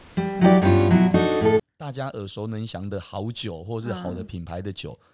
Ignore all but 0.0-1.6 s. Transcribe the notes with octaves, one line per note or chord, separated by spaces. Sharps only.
G3
F#3 E4 G4 D5
G2 G3 B3 C#4 F4
B2 F#3 E4
D4 D#4 F#4 A4
A2 A4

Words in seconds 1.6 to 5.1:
大家耳熟能详的好酒，或者是好的品牌的酒，